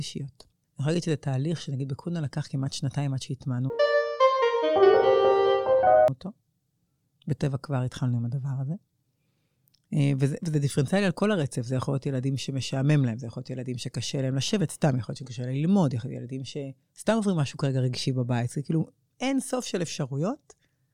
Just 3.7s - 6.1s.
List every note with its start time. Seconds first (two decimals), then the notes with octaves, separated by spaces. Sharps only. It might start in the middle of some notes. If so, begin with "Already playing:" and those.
Already playing: A#4
3.79 D5
4.20 C5
4.42 A#4
4.63 D#4
4.76 G4
4.82 F#4
4.86 A4
4.94 A#4
5.03 G4 C5
5.25 A#4
5.46 C5
5.66 C5
5.83 F#5
5.87 D#5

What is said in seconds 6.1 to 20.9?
אותו. בטבע כבר התחלנו עם הדבר הזה. אה, וזה, וזה דיפרנציאלי על כל הרצף, זה יכול להיות ילדים שמשעמם להם, זה יכול להיות ילדים שקשה להם לשבת סתם, יכול להיות שקשה להם ללמוד, יכול להיות ילדים שסתם עוברים משהו כרגע רגשי בבית, זה כאילו אין סוף של אפשרויות